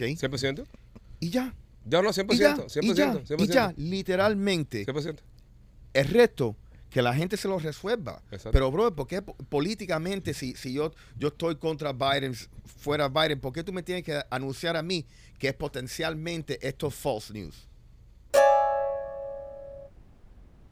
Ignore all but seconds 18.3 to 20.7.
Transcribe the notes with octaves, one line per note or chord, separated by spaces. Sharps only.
C#5 D5 E5 G#5